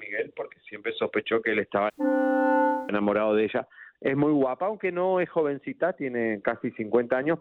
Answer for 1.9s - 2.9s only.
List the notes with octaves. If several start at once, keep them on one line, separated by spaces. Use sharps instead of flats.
C4 D4